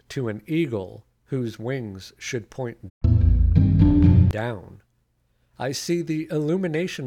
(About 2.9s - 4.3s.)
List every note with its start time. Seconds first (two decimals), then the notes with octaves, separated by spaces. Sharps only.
3.04 E2 A2
3.20 A1 E2
3.55 G2 D#3 G3 C4
3.79 D#1 F2 F3 D4
4.03 F#2 B2 F3 F#3